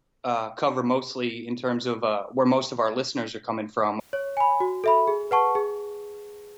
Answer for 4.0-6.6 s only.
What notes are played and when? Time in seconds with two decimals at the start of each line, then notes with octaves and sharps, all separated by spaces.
4.13 C#5
4.37 G#5 B5
4.60 F#4
4.84 A4 E5 B5
5.08 G#4
5.31 B4 F#5 A5 C#6
5.55 G#4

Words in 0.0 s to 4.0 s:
uh, cover mostly in terms of uh, where most of our listeners are coming from